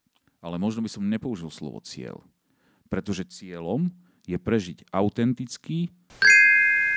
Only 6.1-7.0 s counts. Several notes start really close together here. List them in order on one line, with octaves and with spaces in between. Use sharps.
G6 G#6 C7 D#7